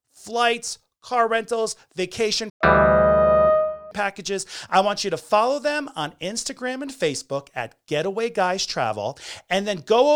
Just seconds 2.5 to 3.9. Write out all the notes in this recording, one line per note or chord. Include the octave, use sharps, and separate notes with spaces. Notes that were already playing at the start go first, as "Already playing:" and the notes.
D2 E3 G3 D#5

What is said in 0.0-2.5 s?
flights, car rentals, vacation